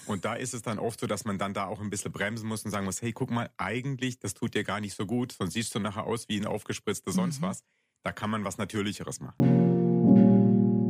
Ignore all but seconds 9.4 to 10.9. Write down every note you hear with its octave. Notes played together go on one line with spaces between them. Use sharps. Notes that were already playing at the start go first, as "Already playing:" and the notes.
Already playing: C3 F3 A#3 C#4
A#2 G3 C#4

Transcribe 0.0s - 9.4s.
Und da ist es dann oft so, dass man dann da auch ein bisschen bremsen muss und sagen muss, hey, guck mal, eigentlich, das tut dir gar nicht so gut, sonst siehst du nachher aus wie ein aufgespritzter sonst mhm. was. Da kann man was Natürlicheres machen.